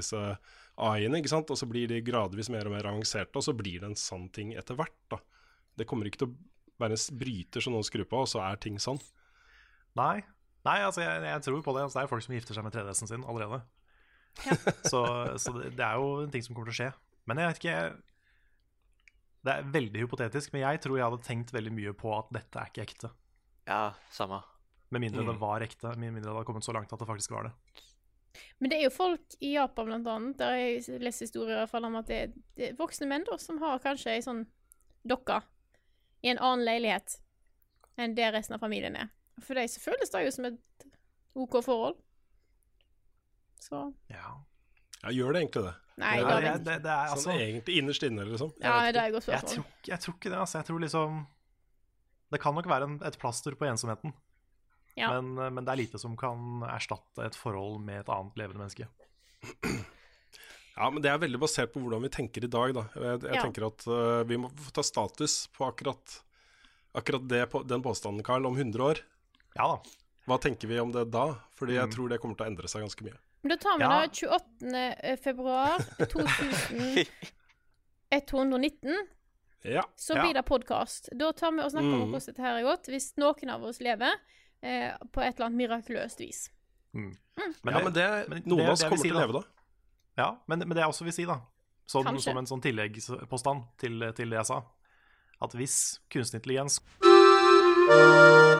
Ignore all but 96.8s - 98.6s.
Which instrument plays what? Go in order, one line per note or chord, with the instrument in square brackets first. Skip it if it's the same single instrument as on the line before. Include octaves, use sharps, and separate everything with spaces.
[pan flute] F4 [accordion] G4 E6
[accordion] D#3 A#4 D5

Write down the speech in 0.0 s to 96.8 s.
disse AI-ene, ikke sant? og så blir de gradvis mer og mer avanserte, og så blir det en sann ting etter hvert. da. Det kommer ikke til å være en bryter som noen skrur på, og så er ting sånn. Nei, Nei altså jeg, jeg tror på det. Altså, det er jo folk som gifter seg med 3DS-en sin allerede. så så det, det er jo en ting som kommer til å skje. Men jeg vet ikke Det er veldig hypotetisk, men jeg tror jeg hadde tenkt veldig mye på at dette er ikke ekte. Ja, samme. Med mindre Mm. det var ekte. Med mindre det hadde kommet så langt at det faktisk var det. Men det er jo folk i Japan, blant annet, der jeg leser historier i hvert fall om at det er, det er voksne menn da, som har kanskje ei sånn dokke i en annen leilighet enn det resten av familien er. For dem så føles det jo som et OK forhold. Så Ja, Ja, gjør det egentlig det? Nei, det, er, det, det, er altså sånn egentlig innerst inne, liksom. Jeg Ja, det er et godt jeg tror, jeg tror ikke det. Altså. Jeg tror liksom Det kan nok være en, et plaster på ensomheten. Ja. Men, men det er lite som kan erstatte et forhold med et annet levende menneske. Ja, men det er veldig basert på hvordan vi tenker i dag, da. Jeg, jeg Ja. tenker at uh, vi må få ta status på akkurat, akkurat det, på, den påstanden, Carl, om 100 år. Ja da. Hva tenker vi om det da? Fordi jeg Mm. tror det kommer til å endre seg ganske mye. Men da tar vi Ja. da 28. februar 2119, Ja. så blir det podkast. Da tar vi og snakker om Mm. hvordan dette her er gått, hvis noen av oss lever eh, på et eller annet mirakuløst vis. Men ja, men det, men noen det- av oss kommer si, til å leve da. Ja, men, men det jeg også vil si, da, som, som en sånn tilleggspåstand til, til det jeg sa, at hvis kunstig intelligens